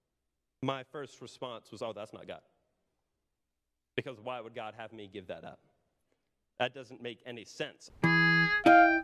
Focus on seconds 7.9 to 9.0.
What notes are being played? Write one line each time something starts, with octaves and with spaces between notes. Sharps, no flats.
E3 G#4
E4 D#5 F5 G5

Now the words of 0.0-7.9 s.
my first response was, "Oh, that's not God." Because why would God have me give that up? That doesn't make any sense.